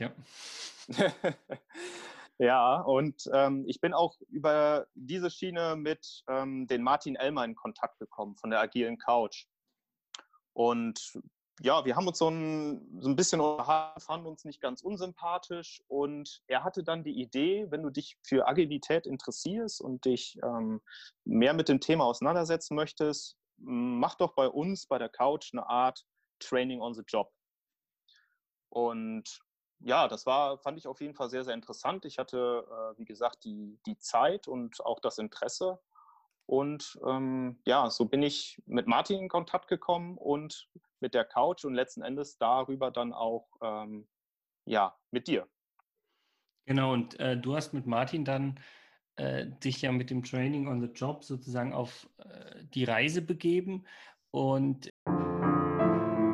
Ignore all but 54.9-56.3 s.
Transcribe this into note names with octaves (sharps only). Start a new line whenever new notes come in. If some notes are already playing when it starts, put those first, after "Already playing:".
F2 D3 F3
F2 D3 F3
A2 F3 E5
A2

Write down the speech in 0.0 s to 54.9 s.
ja. ja, und ähm, ich bin auch über diese Schiene mit ähm, den Martin Elmer in Kontakt gekommen von der Agilen Couch. Und ja, wir haben uns so ein, so ein bisschen fanden uns nicht ganz unsympathisch und er hatte dann die Idee, wenn du dich für Agilität interessierst und dich ähm, mehr mit dem Thema auseinandersetzen möchtest, mach doch bei uns bei der Couch eine Art Training on the Job. Und ja, das war, fand ich auf jeden Fall sehr, sehr interessant. Ich hatte, äh, wie gesagt, die, die Zeit und auch das Interesse. Und ähm, ja, so bin ich mit Martin in Kontakt gekommen und mit der Couch und letzten Endes darüber dann auch ähm, ja mit dir. Genau, und äh, du hast mit Martin dann äh, dich ja mit dem Training on the Job sozusagen auf äh, die Reise begeben. Und